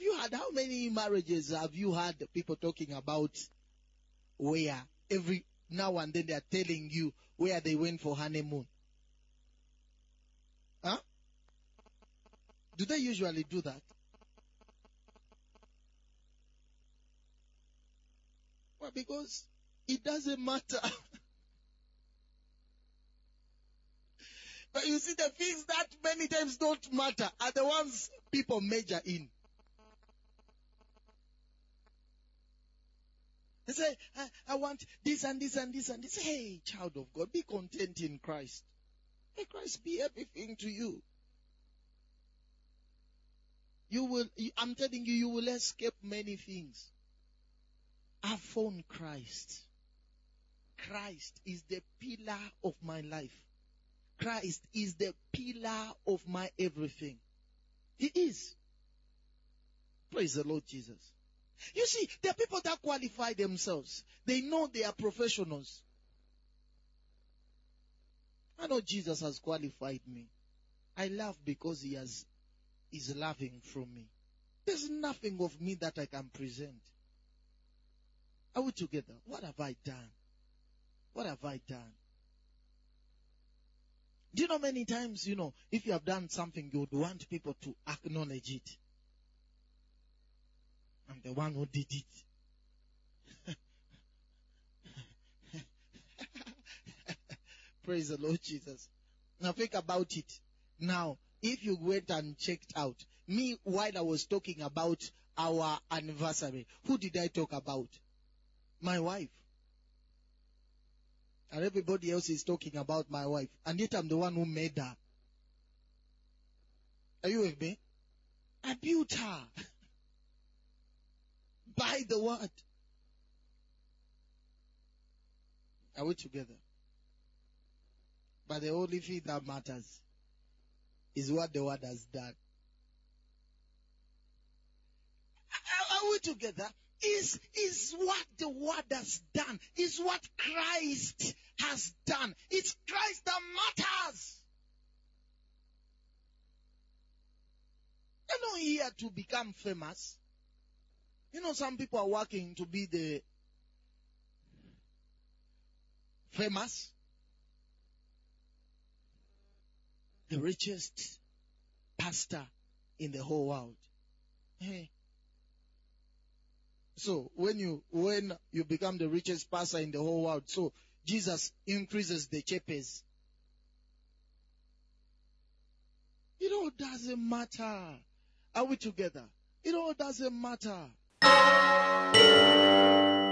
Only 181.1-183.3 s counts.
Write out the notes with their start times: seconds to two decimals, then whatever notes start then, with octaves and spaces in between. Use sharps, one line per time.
181.22 F#2 C#4 C5 E6 A#6
182.14 G2 A4 A#4 B6 F#7